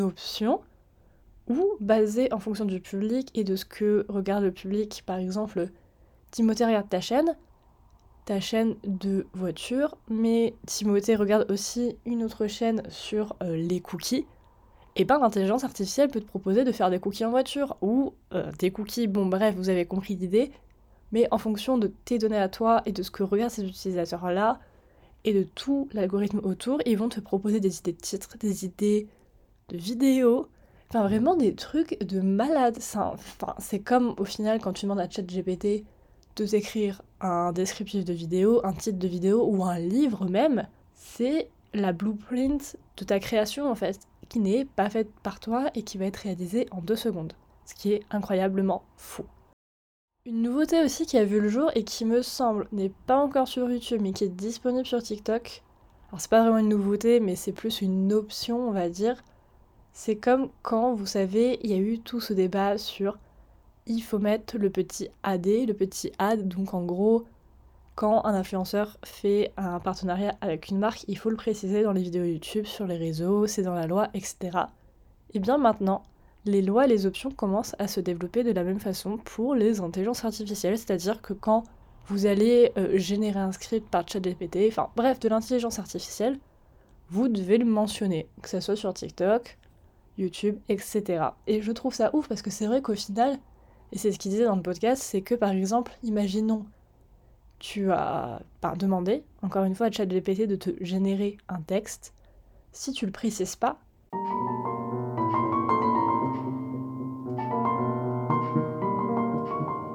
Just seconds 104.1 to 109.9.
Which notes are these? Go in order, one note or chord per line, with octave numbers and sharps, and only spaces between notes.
G3 A#5
B5
B2
A5
A#3 C6
B2
A2 B5
C6
A2
C#6
A3 C6
B5
A2 A#5
C6
C3
C3
C3
C3
B2
A5
A#3 B5
C6
B2
B2
D#3 C6
D#3
G3 B5
C6
A#3
C6
D#3
C#6
D#3
C6